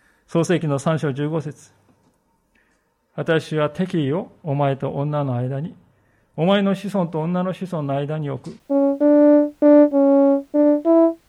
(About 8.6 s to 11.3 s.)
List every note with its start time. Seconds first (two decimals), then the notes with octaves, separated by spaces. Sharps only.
8.70 C#4
9.01 D4
9.62 D4
9.93 C#4
10.54 D4
10.85 E4